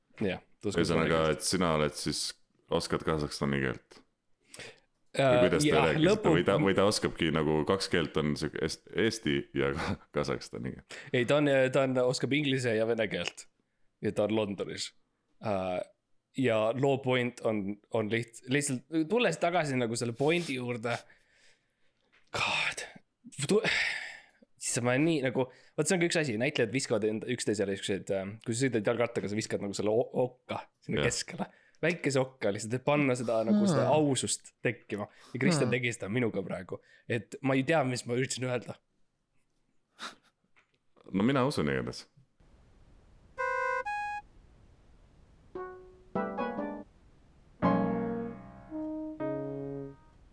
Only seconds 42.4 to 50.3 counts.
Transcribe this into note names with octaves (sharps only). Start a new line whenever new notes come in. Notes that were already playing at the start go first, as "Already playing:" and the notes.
B4 C5
G#5
F#4
G3 A3 B3 G4 B4 E5
A#3 B3 B4 C#5 G#5
G#3 D4 D5
B1 F3 G3 A#3 C#4 C6
D#4
C#3 D#4